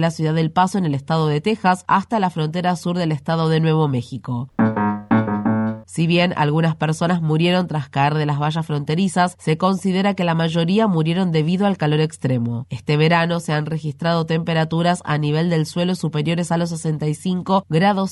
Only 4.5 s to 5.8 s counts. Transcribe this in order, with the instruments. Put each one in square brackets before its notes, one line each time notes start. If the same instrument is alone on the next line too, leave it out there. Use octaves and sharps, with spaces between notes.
[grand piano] A2
G#2
A2
G#2
A2